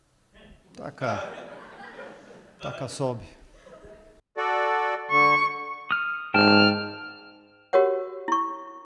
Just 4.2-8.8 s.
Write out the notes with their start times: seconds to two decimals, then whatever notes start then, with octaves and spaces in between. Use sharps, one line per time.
4.37 F#4 A4 D5
5.11 D3 C#6
5.91 D#6 F6
6.34 G#2 G5 A5 F6
7.73 F#4 G4 A#4 C#5 F#5
8.28 E4 C#6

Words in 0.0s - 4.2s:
Taka, taka sobie.